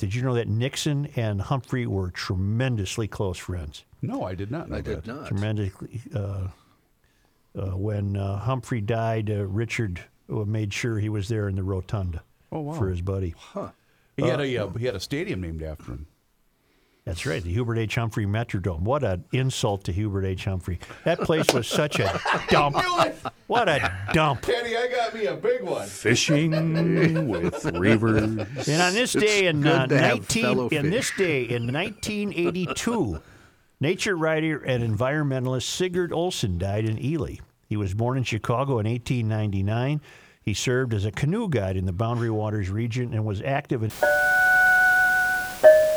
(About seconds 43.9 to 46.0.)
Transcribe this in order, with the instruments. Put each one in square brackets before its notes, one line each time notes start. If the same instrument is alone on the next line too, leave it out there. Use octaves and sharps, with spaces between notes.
[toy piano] D5 [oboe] F#5
[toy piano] C#5 D#5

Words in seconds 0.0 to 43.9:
Did you know that Nixon and Humphrey were tremendously close friends? No, I did not know I that. did not. tremendously. Uh, uh, when uh, Humphrey died, uh, Richard uh, made sure he was there in the rotunda Oh, wow. for his buddy. Huh. He had a uh, he had a stadium named after him. That's right, the Hubert H. Humphrey Metrodome. What an insult to Hubert H. Humphrey. That place was such a dump. What a dump. Kenny, I got me a big one. Fishing with Reavers. And on this day in uh, 19 in this day in 1982, nature writer and environmentalist Sigurd Olson died in Ely. He was born in Chicago in 1899. He served as a canoe guide in the Boundary Waters region and was active in